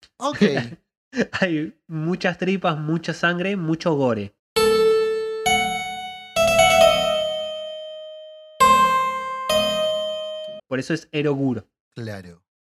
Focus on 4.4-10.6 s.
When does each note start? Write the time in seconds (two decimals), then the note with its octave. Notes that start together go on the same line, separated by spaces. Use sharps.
4.57 A4
5.46 F#5
6.36 E5
6.48 E5
6.59 F#5
6.70 E5
6.81 D#5
8.61 C5
9.50 D#5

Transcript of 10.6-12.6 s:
Por eso es Eroguro. claro.